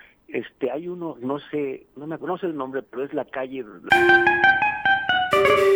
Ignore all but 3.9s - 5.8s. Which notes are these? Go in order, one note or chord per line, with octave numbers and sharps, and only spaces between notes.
F4 G5
G5
G#5
G5
G#5
G5
F#5
G4 D5
G#4 C#5
D5
G4